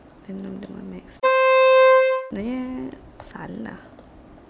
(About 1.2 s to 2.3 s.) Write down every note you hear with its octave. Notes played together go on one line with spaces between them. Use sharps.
C5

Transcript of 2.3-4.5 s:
Sebenarnya Salah.